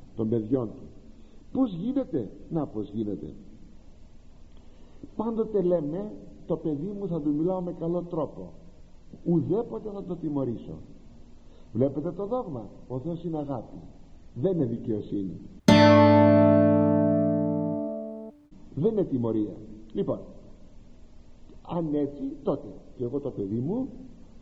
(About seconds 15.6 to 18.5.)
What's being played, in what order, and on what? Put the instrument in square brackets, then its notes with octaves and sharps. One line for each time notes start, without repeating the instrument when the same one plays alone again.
[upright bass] G#2 E3 [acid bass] A3 [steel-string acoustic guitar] D4